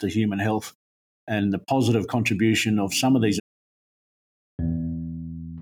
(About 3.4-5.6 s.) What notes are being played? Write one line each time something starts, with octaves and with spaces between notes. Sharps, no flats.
E2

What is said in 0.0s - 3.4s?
to human health and the positive contribution of some of these